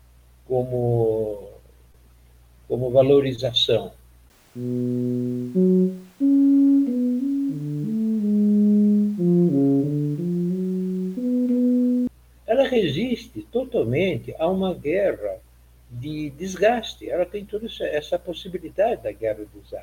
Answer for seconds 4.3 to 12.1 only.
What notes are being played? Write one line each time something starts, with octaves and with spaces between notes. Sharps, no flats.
B2
F#3
C#4
B3
C#4
D3
A3
G#3
F3
C#3
D3
F3
F#3
B3
B3